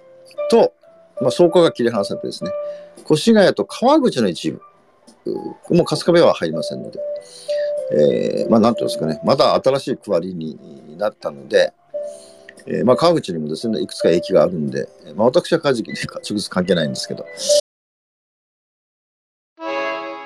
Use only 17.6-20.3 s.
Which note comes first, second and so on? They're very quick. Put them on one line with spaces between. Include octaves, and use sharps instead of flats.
E4 C#5 G#4